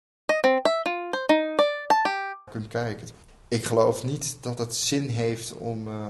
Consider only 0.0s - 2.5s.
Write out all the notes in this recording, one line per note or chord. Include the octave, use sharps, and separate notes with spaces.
D#5
C4
E5
F4
C5
D#4
D5
A5
G4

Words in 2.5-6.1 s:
kunt kijken ik geloof niet dat het zin heeft om uh,